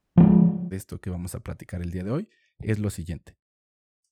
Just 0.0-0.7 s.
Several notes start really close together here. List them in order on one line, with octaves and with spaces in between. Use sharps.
F3 A#3 G#3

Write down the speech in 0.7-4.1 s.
de esto que vamos a platicar el día de hoy es lo siguiente.